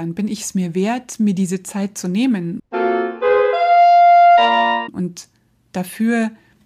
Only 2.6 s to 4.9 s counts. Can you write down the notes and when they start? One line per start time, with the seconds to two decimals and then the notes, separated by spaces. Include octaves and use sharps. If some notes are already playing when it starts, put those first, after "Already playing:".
2.73 A#3 C4 F4 F#4 A4
3.22 G#4 B4 C5
3.53 F5
4.38 A#3 F4 D5 A#5 B5